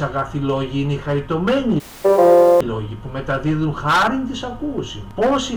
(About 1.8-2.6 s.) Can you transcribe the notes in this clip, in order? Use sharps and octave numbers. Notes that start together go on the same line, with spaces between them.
G3
F3